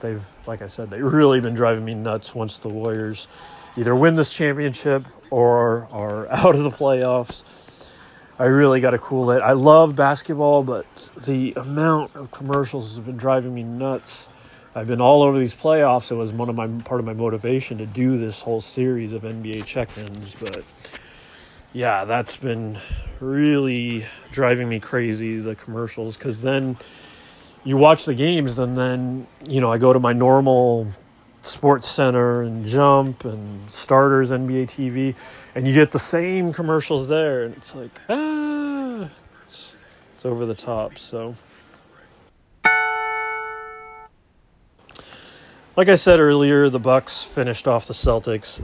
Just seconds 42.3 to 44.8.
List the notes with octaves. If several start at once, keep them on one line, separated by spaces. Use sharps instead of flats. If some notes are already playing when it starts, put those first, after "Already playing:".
A4 F#5